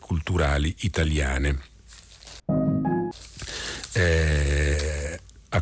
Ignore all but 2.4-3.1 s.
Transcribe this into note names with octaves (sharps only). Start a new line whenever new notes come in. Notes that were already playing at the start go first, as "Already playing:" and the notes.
G#1 D#5
G#1
F3 G#5